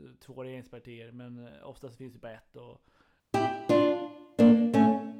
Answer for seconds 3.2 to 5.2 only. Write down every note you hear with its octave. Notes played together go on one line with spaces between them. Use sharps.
E4 G4
D4 F4
A#3 D4
A3 C#4